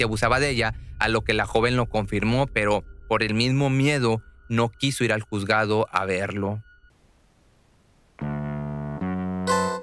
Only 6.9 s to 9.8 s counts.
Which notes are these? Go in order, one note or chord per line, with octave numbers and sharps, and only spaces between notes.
D2
F#2
B4 C5 A5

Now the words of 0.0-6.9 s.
abusaba de ella, a lo que la joven lo confirmó, pero por el mismo miedo no quiso ir al juzgado a verlo.